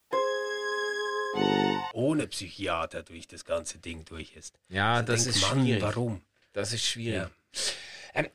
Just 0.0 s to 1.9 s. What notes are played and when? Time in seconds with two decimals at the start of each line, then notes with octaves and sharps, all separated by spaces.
0.13 G#4 C5 G#6
1.35 G1 F#5 A5 A#5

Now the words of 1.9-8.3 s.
ohne Psychiater durch das ganze Ding durch ist. Ja, also das denkt, ist Mann, schwierig. Warum? Das ist schwierig. Ähm,